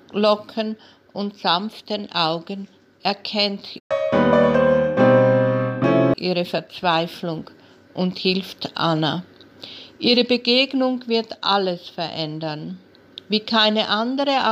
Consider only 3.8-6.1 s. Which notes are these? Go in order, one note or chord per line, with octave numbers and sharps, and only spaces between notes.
C#5 D#5
D#2 D#3 G3 B3 B4 C#5
D5
C#5
C5
B2 G3 C4 D#4 C5
C3 F3 A3 C#4 E4